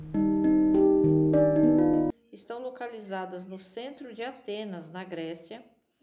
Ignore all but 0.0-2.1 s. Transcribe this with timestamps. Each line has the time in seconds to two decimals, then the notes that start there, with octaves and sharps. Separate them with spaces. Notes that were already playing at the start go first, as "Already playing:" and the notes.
Already playing: D#3
0.14 G3 D#4
0.44 C4 D#4
0.74 G4
1.04 D#3
1.33 D4 D5
1.56 D#4
1.63 B3
1.78 F4
1.93 D#4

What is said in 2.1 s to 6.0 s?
estão localizadas no centro de Atenas, na Grécia.